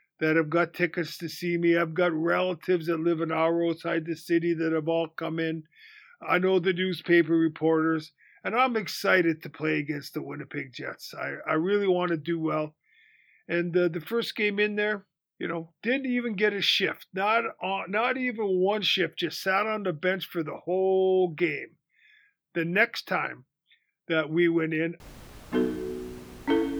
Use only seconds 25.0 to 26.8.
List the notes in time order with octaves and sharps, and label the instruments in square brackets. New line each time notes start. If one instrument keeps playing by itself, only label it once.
[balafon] F#3 B3 D#4 F#4 A4
C#4 E4 A4